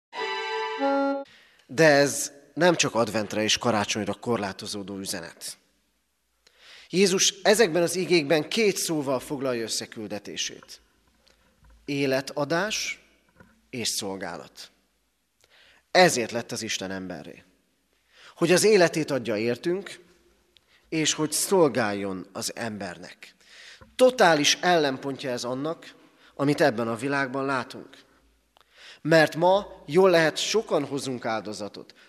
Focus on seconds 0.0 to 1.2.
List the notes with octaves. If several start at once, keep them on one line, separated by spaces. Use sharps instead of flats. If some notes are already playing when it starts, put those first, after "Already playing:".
G4 A4 B5
C#4